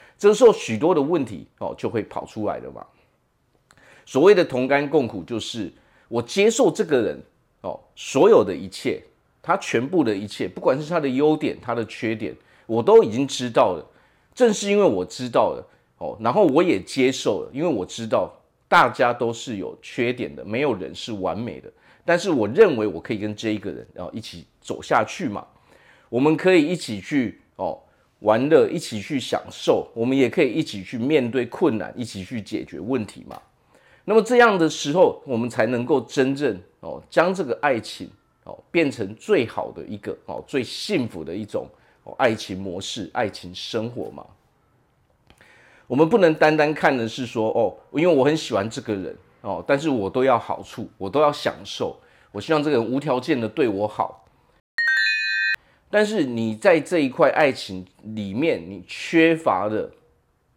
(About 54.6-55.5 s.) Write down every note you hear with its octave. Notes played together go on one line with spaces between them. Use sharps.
A#6
G6
A6
D#7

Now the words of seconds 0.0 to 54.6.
这个时候许多的问题哦就会跑出来了嘛。所谓的同甘共苦，就是我接受这个人哦，所有的一切，他全部的一切，不管是他的优点、他的缺点，我都已经知道了。正是因为我知道了哦，然后我也接受了，因为我知道大家都是有缺点的，没有人是完美的。但是我认为我可以跟这一个人，然后一起走下去嘛。我们可以一起去哦玩乐，一起去享受。我们也可以一起去面对困难，一起去解决问题嘛。那么这样的时候，我们才能够真正哦将这个爱情哦变成最好的一个哦最幸福的一种哦爱情模式、爱情生活嘛。我们不能单单看的是说哦，因为我很喜欢这个人。哦，但是我都要好处，我都要享受。我希望这个人无条件的对我好。